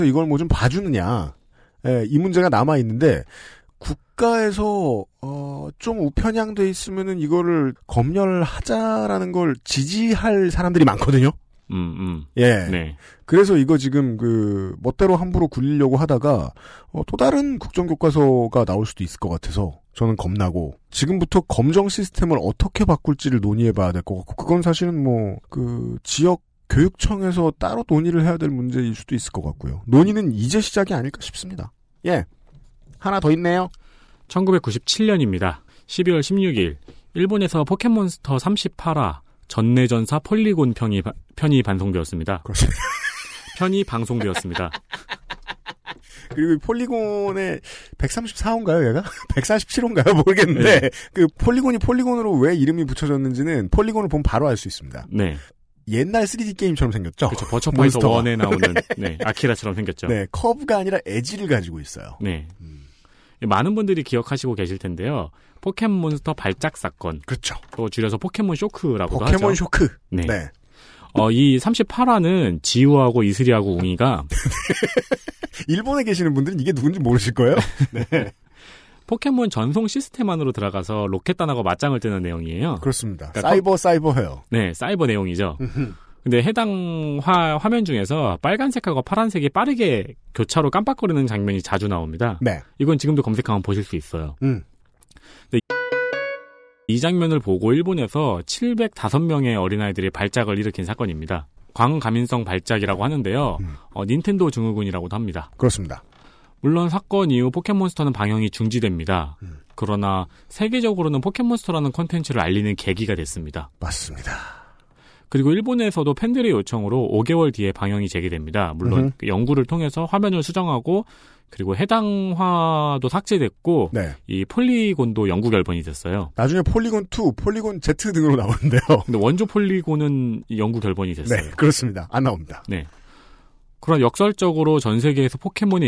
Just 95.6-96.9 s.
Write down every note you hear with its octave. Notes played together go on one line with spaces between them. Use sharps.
B4
B4
C#5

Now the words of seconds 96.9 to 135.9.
이 장면을 보고 일본에서 705명의 어린아이들이 발작을 일으킨 사건입니다. 광감인성 발작이라고 하는데요. 어, 닌텐도 증후군이라고도 합니다. 그렇습니다. 물론 사건 이후 포켓몬스터는 방영이 중지됩니다. 그러나 세계적으로는 포켓몬스터라는 콘텐츠를 알리는 계기가 됐습니다. 맞습니다. 그리고 일본에서도 팬들의 요청으로 5개월 뒤에 방영이 재개됩니다. 물론 음흠. 그 연구를 통해서 화면을 수정하고 그리고 해당화도 삭제됐고 네. 이 폴리곤도 영구 결번이 됐어요. 나중에 폴리곤 2, 폴리곤 Z 등으로 나오는데요. 근데 원조 폴리곤은 영구 결번이 됐어요. 네, 그렇습니다. 안 나옵니다. 네. 그런 역설적으로 전 세계에서 포켓몬의